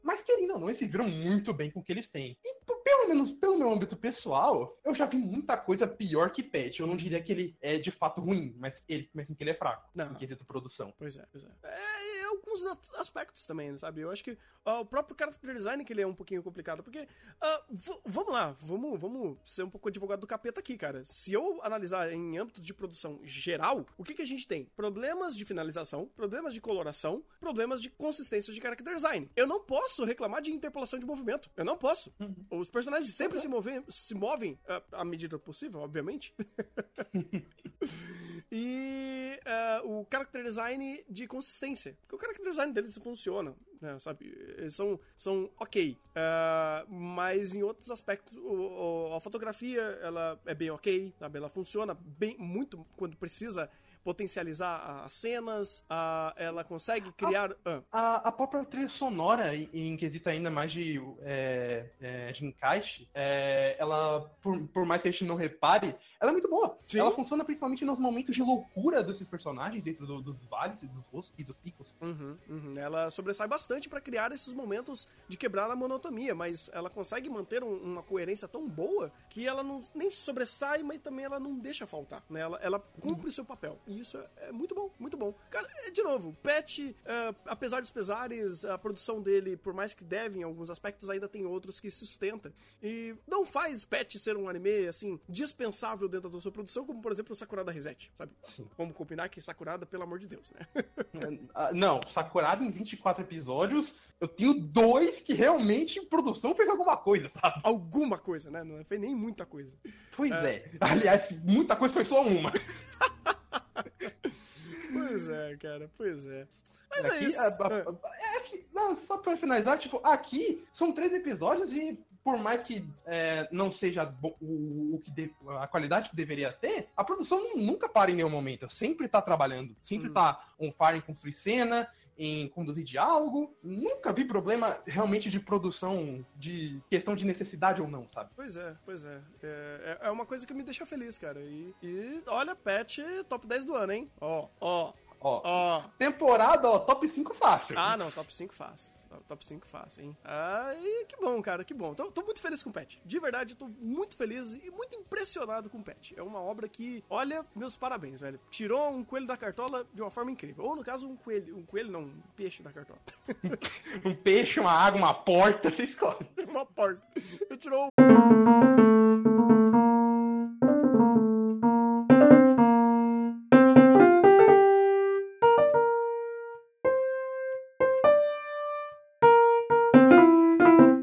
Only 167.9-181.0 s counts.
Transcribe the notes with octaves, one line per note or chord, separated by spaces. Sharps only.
C4
A3
A#3
A3
A#3
C4
A3
A3
A#3
A3
A#3
C4
D4
C4
A3
A#3
A3
A#3
C4
D4
C4
A#3
C4
C4
G4
F4
G4
A4
G4
A#4
D5
A#4
C5
C5
D5
A#4
A#4
C4
F4
E4
F4
E4
C4